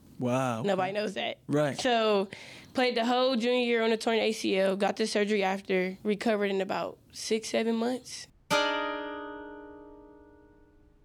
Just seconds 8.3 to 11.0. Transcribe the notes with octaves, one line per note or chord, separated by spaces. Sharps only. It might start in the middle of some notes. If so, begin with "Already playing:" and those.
D4 D#4 G#4 A#4 D5 D#5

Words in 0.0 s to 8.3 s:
Wow. Nobody knows that. Right. So played the whole junior year on a torn ACL, got the surgery after, recovered in about six, seven months.